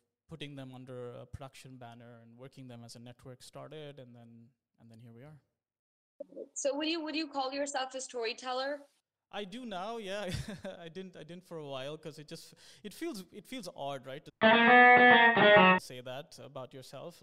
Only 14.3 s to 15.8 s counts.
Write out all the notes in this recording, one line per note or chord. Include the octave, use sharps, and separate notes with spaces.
A3
A#3
B3
B3
A#3
G3
G#3
F#3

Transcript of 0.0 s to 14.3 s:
putting them under a production banner and working them as a network started and then and then here we are so would you would you call yourself a storyteller I do now, yeah. I didn't. I didn't for a while because it just it feels it feels odd, right, to